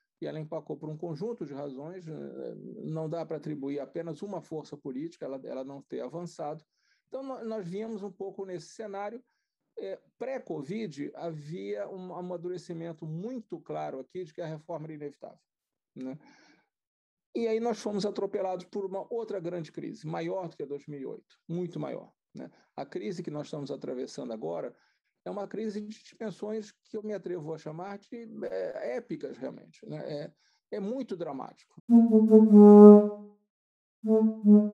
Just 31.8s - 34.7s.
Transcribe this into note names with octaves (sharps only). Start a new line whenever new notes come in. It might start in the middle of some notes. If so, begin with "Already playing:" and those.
A#3
A3
A3
G#3
A3
G#3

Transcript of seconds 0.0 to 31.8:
e ela empacou por um conjunto de razões. Eh, não dá para atribuir apenas uma força política, ela, ela não ter avançado. Então, nós víamos um pouco nesse cenário. É, Pré-Covid, havia um amadurecimento muito claro aqui de que a reforma era inevitável. Né? E aí nós fomos atropelados por uma outra grande crise, maior do que a 2008, muito maior. Né? A crise que nós estamos atravessando agora é uma crise de dimensões que eu me atrevo a chamar de é, épicas, realmente. Né? É, é muito dramático.